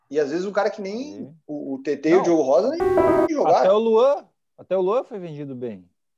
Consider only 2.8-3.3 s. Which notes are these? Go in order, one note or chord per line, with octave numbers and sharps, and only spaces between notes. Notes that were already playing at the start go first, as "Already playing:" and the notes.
Already playing: F#4 G4
E4
D#4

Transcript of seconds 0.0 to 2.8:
E às vezes o cara que nem o, o TT e o Diogo Rosa nem